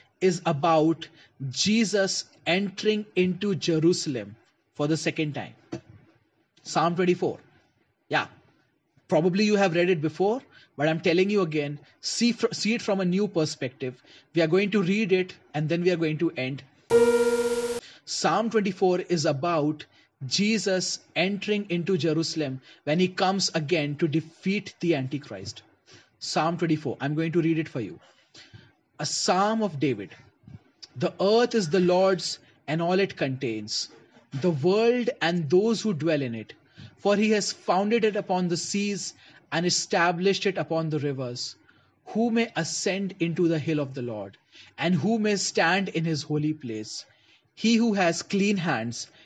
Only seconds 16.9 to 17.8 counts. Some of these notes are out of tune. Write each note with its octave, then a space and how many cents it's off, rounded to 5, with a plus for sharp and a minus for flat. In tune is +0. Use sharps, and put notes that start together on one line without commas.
B3 -40 A#4 +0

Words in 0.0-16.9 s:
is about Jesus entering into Jerusalem for the second time. Psalm 24. Yeah, probably you have read it before, but I'm telling you again, see, see it from a new perspective. We are going to read it and then we are going to end.